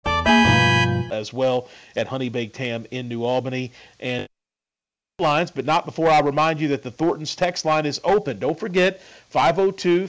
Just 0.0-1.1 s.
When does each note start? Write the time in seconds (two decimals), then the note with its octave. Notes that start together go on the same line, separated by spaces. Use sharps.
0.06 E2 A4 D5 D6
0.26 A#3 G#4 E5 G#5 B5 G6
0.45 G2 B2 F3 A3 A#3 D#4 B4